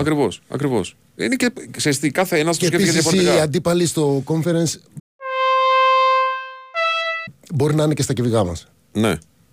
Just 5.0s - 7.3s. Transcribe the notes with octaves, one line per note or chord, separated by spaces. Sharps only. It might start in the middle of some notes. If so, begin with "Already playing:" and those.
C5
E5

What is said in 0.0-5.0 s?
Ακριβώς. Ακριβώς. Είναι και ξέρεις τι, κάθε ένας του Και σκέφτεται επίσης οι διαφορετικά. αντίπαλοι στο conference